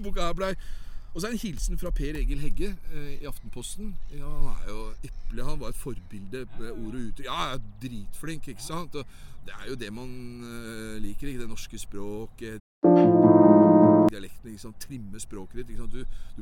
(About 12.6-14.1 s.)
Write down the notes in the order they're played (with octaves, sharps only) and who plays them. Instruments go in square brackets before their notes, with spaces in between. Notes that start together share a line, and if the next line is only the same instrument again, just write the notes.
[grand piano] F3 [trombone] D4
[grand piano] A2
[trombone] D#4
[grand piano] A2
G#3
F3
A2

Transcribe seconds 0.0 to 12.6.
boka her blei Og så er det en hilsen fra Per Egil Hegge eh, i Aftenposten. Ja, han er jo eple. Han var et forbilde med ord og uttrykk. Ja, er dritflink, ikke sant? Og det er jo det man eh, liker. ikke Det norske språk, eh,